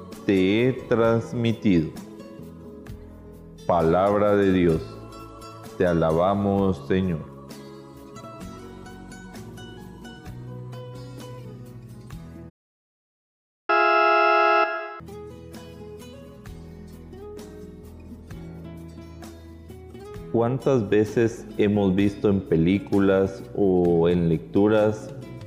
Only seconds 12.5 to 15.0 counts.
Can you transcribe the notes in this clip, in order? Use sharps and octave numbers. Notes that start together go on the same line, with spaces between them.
F4 G#4 E5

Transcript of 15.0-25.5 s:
¿Cuántas veces hemos visto en películas o en lecturas